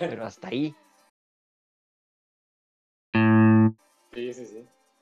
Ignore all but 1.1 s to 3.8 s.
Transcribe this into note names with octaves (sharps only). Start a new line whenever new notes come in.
A2